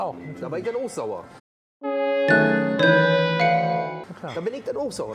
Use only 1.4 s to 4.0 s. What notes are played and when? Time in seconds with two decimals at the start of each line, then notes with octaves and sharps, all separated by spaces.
1.84 C#4 G#4
2.28 D#3 F#3 A3 F#6 A6
2.79 D#3 E3 B4 C#5 G6
3.40 D2 F5 C#7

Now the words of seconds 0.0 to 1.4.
auch. Da bin ich dann auch sauer.